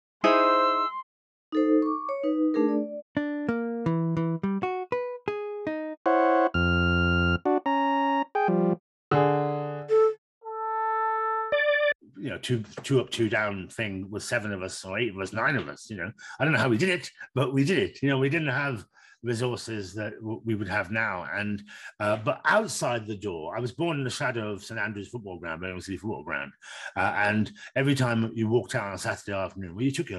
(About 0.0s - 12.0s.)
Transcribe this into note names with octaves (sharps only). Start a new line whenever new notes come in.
D#4 E4 G#4 C5 C6 E6
D#4 A4 C5
C#6 D6
C#5
D#4 B4
A3 D4 G#4 A#4
D5
D4
A#3
E3
E3
G3
F#4
B4
G#4
D#4
E4 C5 C#5 F#5
F2 F6
D4 F#4
C#4 A#5
G#4 G5
F3 G3
D3 G#4
A4
A4
D5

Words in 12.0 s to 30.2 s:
you know, two two up, two down thing with seven of us or eight of us, nine of us. You know, I don't know how we did it, but we did it. You know, we didn't have resources that we would have now. And uh, but outside the door, I was born in the shadow of St Andrews Football Ground, Birmingham City Football Ground, uh, and every time you walked out on a Saturday afternoon, well, you took your